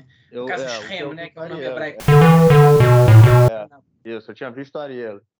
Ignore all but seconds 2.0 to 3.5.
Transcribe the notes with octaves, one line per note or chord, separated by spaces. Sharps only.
D3
E3
D3
B2
A2
B2